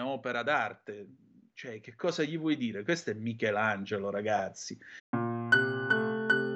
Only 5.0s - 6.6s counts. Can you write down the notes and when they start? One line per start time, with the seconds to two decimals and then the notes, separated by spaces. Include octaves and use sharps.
5.13 A#2
5.52 C3 F#6
5.90 A3 F#6
6.30 C3 F#6